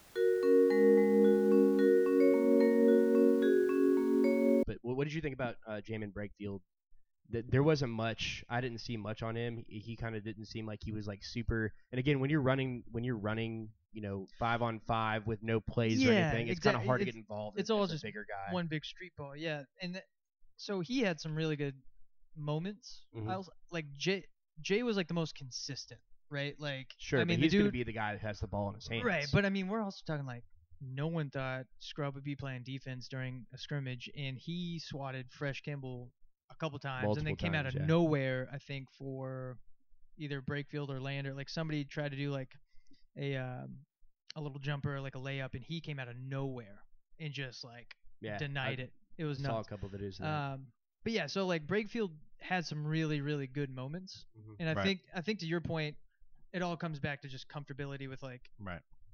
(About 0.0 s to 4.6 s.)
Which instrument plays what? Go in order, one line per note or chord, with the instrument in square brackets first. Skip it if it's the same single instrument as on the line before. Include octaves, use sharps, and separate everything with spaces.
[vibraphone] F#4 A#4
C#4 A#4
G#3 A#4
G#3
F#4
C#4
F#4 A#4
C#4
C#5
A#3
A#3 A#4
F#4
C#4
F#4 G#4
C#4
A#3
A#3 C#5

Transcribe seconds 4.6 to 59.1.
But what, what did you think about uh, Jaemyn Brakefield? Th- There wasn't much. I didn't see much on him. He, he kind of didn't seem like he was like super. And again, when you're running, when you're running, you know, five on five with no plays or anything, it's kind of hard to get involved. it's all just bigger guy. one big street ball. Yeah, and th- so he had some really good moments. Mhm. I was like Jay. Jay was like the most consistent, right? Like Sure, I mean, he's going to be the guy that has the ball in his hands. right? But I mean, we're also talking like no one thought Scrubb would be playing defense during a scrimmage, and he swatted Fresh Kimble a couple times, and then Multiple came out of yeah. nowhere. I think for either Brakefield or Lander, like somebody tried to do like a um, a little jumper, like a layup, and he came out of nowhere and just like yeah, denied I it. It was Saw nuts. a couple of videos. Of. Um, but yeah, so like Brakefield had some really, really good moments, Mhm. and I Right. think I think to your point, it all comes back to just comfortability with like Right.